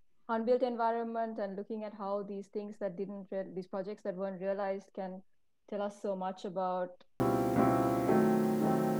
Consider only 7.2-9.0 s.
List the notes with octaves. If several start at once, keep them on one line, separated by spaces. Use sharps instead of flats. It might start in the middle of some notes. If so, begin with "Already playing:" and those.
Already playing: C#2 B2 G3 C4 E4
C#2 B2 G3 C4 E4
D#3 F#3 A3 C4
D#3 F#3 A3 C4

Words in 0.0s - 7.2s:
unbuilt environment and looking at how these things that didn't, these projects that weren't realized can tell us so much about